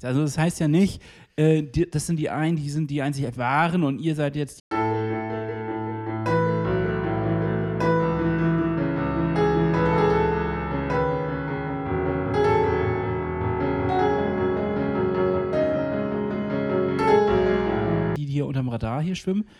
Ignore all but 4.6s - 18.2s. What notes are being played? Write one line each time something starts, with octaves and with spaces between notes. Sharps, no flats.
A2 A4
A3
A2
A3
A3
A2
A3
A2
E3 B4
A3
B1
A3
A2
E3
A3
A3
E3 B4
C#2
E3
E3
E3
C#3
C#2
E3
C#2 G#4
E3
C#2 B4
A4
C#2
G#4
C#2 A4
C#2
C#2
C#3
D#2 B4
C#3
C#3
C#3
C#3
E1
C#3
E1
G#4
E1 A4
E1
E1
E1
E1
E1
C#3
E1
F#4
F#2 G#4
G#3
F#2
G#3
C#3
F#2
F#2
F#2
C#3 D#4
C#3
G#3
G#3
G#3
C#3
F#2
C#3
A4
G#3 G#4
B1
G#3
A2
E3